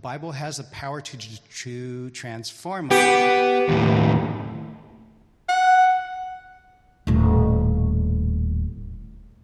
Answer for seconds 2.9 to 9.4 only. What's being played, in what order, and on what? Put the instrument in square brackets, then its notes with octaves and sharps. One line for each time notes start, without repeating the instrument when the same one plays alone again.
[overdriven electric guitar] B3 [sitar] G4
[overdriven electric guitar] D#2 A2
[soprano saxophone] F#5
[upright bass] D#1 A2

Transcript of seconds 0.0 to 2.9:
Bible has the power to, to transform